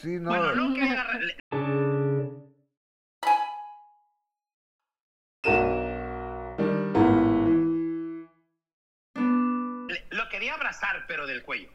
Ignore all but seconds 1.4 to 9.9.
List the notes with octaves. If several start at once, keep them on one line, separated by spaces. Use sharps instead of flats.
C#3 D4 G#4 A4 A5
G#5 B5
B1 D4 F#4 A#4 D#7 E7
D#3 G3 D4
G#1 A2 B3 F4
E3
B3 D4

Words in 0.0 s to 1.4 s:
Sí, no. Bueno, no quería agarrar,